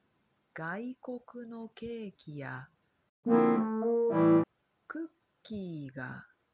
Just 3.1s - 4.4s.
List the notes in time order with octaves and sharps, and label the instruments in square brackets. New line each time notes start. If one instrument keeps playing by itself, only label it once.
[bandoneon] D3 F3 C4 E4 [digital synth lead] A#3
[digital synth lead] A3
A#3
[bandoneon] A2 E3 G3 [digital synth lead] E4